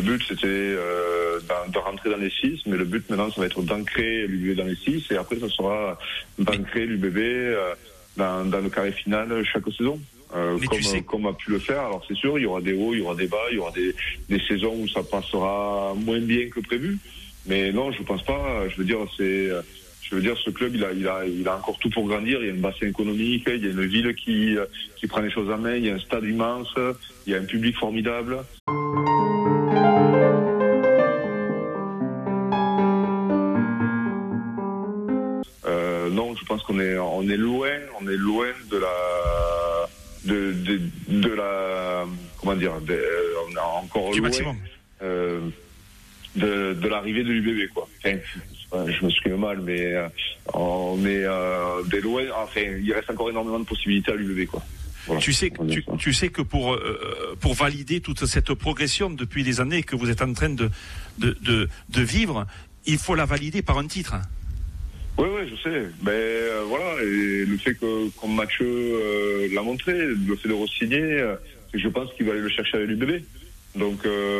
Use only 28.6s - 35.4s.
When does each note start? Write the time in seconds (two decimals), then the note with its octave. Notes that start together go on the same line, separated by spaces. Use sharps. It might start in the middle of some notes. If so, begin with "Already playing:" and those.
28.67 D3 C6
28.93 D3 C6
29.06 A#5
29.19 G#3
29.45 D3
29.68 G#5
29.71 G#3
29.76 G5
29.84 F5
29.96 D3
30.13 C5
30.21 G#3 D5
30.47 G#3
30.60 C5
30.72 C4
30.83 C5
30.98 D#3 D5
31.24 G#3
31.49 D#3
31.75 G3
32.00 C3
32.26 G3
32.52 G3 G#5
32.78 G3
33.03 G3
33.30 D4
33.55 A#2
33.80 A#2
34.06 G3
34.31 A#2
34.57 G3
34.83 G#3
35.08 C4